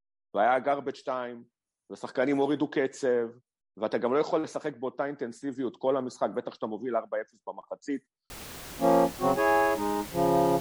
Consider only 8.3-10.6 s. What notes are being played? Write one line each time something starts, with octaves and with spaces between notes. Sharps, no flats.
F3 A#3 C#4
C#3 F#3 C4 F#4
E4 G#4 C#5 G#5
G#3 D#4
C#3 F3